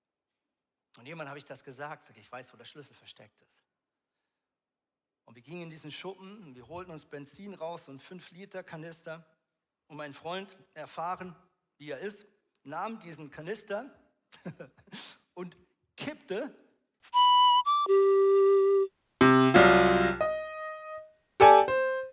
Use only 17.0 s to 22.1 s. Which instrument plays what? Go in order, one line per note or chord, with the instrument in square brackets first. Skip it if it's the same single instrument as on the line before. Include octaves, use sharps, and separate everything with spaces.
[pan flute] B5
D6
G4
[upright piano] C3
C2 C3 F#3 F4
D#5
G4 A4 D5 G#5
C5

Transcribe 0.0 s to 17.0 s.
Und jemand habe ich das gesagt, sag, ich weiß, wo der Schlüssel versteckt ist. Und wir gingen in diesen Schuppen, und wir holten uns Benzin raus, so ein 5-Liter-Kanister. Und mein Freund, erfahren wie er ist, nahm diesen Kanister und kippte